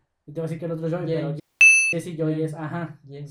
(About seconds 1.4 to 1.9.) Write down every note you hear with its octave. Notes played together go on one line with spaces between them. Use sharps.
E7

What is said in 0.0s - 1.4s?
Y te voy a decir que el otro Joy, pero James.